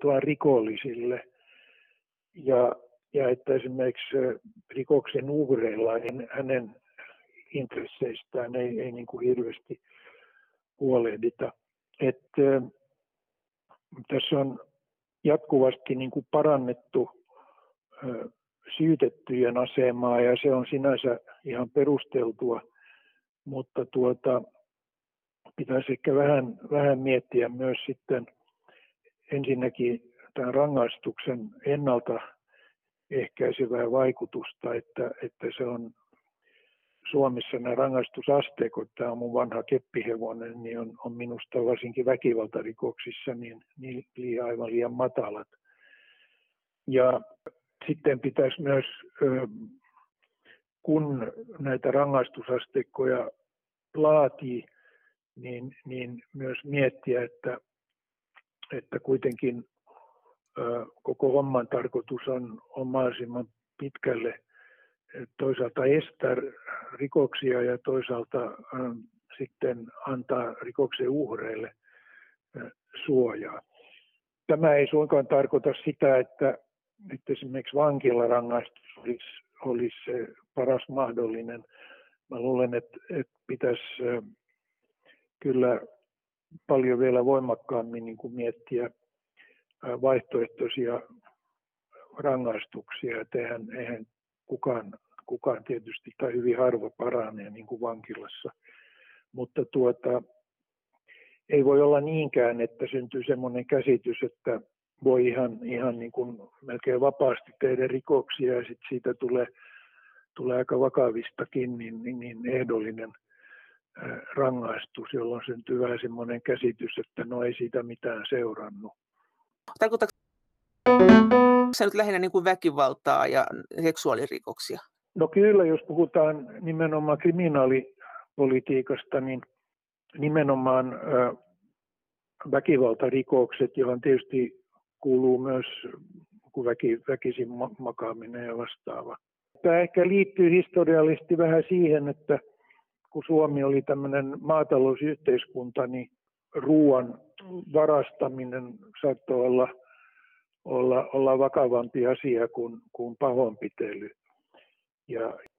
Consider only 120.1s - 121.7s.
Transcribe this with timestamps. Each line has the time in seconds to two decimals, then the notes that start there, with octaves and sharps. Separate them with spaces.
120.86 B3
120.99 F#3
121.09 A3
121.31 B3